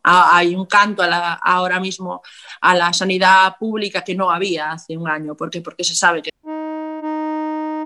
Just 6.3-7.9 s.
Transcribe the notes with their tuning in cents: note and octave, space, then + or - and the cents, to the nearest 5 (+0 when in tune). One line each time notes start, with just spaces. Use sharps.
D#4 +10
D#4 -5